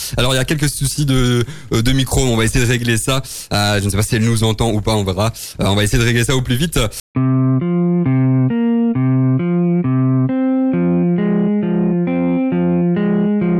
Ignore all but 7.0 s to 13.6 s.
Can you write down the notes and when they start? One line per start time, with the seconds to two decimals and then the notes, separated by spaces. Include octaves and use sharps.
7.16 C3
7.61 F3
8.06 C3
8.50 A#3
8.95 C3
9.39 F3
9.84 C3
10.29 C4
10.73 F3
11.18 G#3
11.63 F3
12.07 C4
12.52 F3
12.96 G#3
13.41 F3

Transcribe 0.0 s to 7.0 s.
Alors il y a quelques soucis de euh, de micro, on va essayer de régler ça. Euh, je ne sais pas si elle nous entend ou pas, on verra. Euh, on va essayer de régler ça au plus vite.